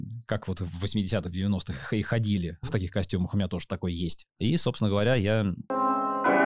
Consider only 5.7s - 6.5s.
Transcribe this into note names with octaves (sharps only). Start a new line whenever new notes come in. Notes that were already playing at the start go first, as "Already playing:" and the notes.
Already playing: C#3 E3 G#3 C4 C5
C#3 E3 G3 B3 B4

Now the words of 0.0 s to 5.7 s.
как вот в 80-х, 90-х и ходили в таких костюмах, у меня тоже такой есть. И, собственно говоря, я